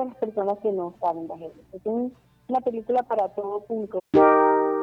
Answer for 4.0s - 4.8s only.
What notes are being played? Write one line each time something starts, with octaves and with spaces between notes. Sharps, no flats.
D#4 G4 A#4